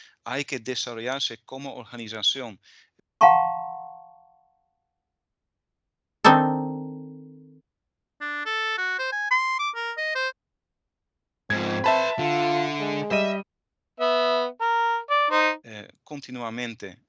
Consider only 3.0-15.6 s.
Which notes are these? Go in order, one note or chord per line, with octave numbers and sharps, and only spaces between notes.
F5 F#5 A5 A#5 C6 C#6
D#3 C4 D4 D#4 A4
D4
A4
F#4
C5
G#5
C6
D6
A#4
D#5
C5
G#2 F3 C4 G#6
B4 E5 A5 B5 C6
D3 F4
G#3
G3 D#5 E5 D#7
B3 E5
A#4
D5
D#4 C5